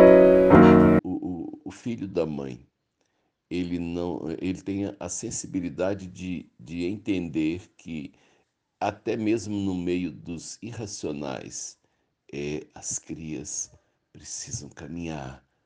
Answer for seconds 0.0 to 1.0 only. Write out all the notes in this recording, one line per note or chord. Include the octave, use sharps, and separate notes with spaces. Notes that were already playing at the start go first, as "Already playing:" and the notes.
Already playing: F#3 C#4 E4 B4 D#5
F#2 D#3 F#3 A#3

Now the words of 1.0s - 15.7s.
o, o filho da mãe. Ele não, ele tem a sensibilidade de, de entender que até mesmo no meio dos irracionais, é, as crias precisam caminhar